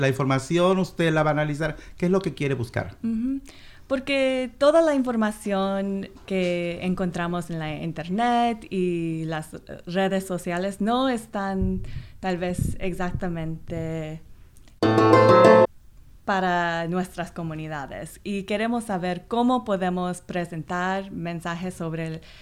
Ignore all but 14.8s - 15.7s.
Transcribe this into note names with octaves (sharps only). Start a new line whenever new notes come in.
A2
A3
A3 C5
F#3
A3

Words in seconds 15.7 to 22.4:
para nuestras comunidades y queremos saber cómo podemos presentar mensajes sobre el,